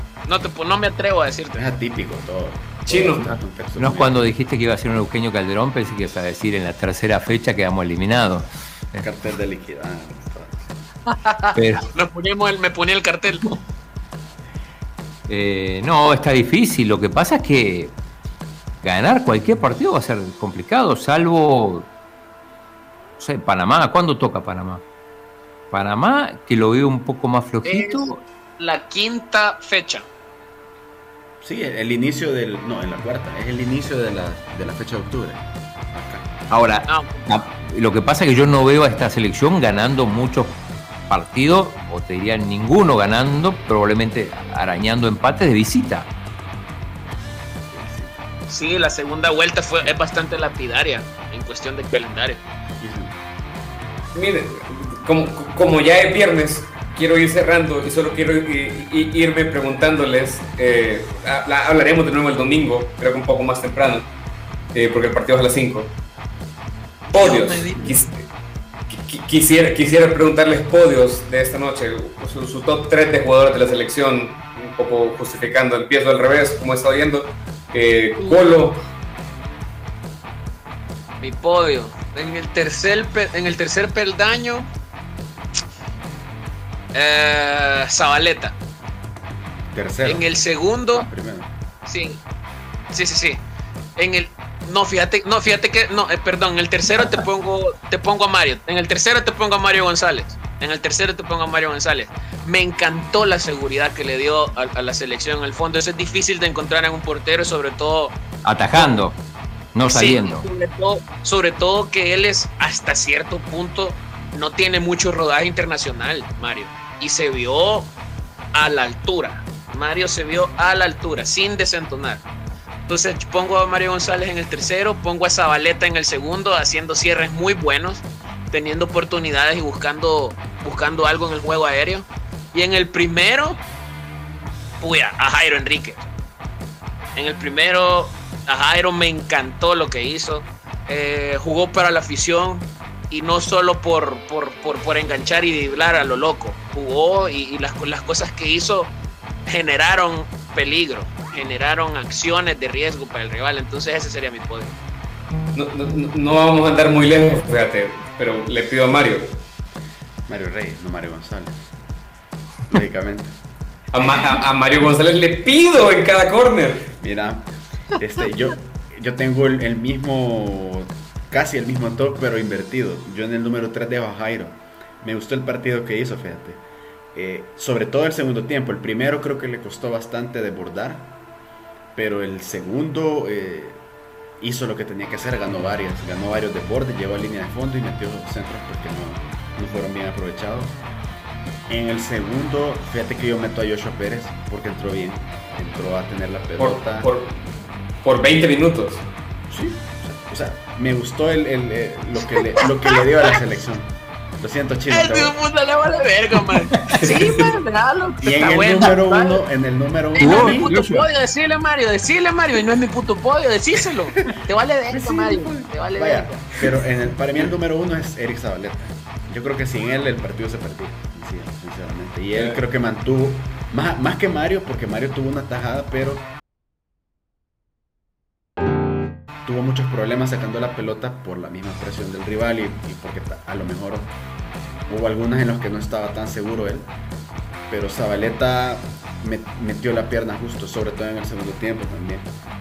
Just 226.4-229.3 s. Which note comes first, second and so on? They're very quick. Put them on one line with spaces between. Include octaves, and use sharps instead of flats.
F2 G3 A#2 D3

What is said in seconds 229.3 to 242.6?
tuvo muchos problemas sacando la pelota por la misma presión del rival y, porque a lo mejor hubo algunas en las que no estaba tan seguro él. Pero Zabaleta metió la pierna justo, sobre todo en el segundo tiempo también.